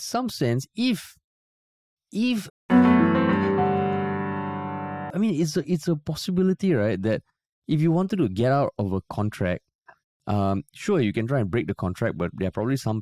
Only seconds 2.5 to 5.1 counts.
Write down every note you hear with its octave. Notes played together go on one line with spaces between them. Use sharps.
F#2 B3
A3
E3
C4
G2
G3
D3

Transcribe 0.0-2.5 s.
some sense, if if